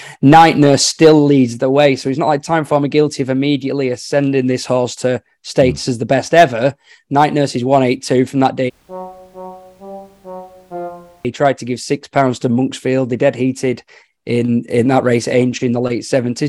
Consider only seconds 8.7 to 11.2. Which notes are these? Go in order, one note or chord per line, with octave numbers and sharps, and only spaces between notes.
F#3
F#3
G3
F#3
F3